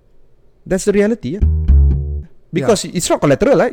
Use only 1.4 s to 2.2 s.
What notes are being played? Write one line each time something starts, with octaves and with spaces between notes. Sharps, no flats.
D#2
C#2
D2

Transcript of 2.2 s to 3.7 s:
Yeah. Because it's not collateral, right?